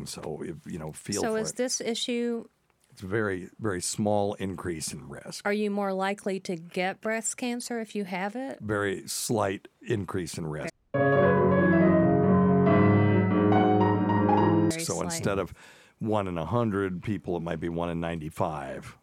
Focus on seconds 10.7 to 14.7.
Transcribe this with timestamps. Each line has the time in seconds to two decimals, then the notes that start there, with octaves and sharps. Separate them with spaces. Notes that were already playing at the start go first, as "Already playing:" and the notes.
10.94 C#3 C#5
11.12 F#2 C#5
11.22 B4
11.37 F#2
11.51 C#5
11.58 E3
11.72 E5
11.80 F#2 D#5
12.01 C#3
12.23 F#2
12.44 C#3
12.66 G#2 E5
12.88 F#3
13.08 F#3
13.30 G#2
13.52 G#2 F#5
13.73 F#3
13.81 A#5
13.94 G#2
14.09 A#5
14.16 G#2
14.29 G#5
14.37 E3 A#5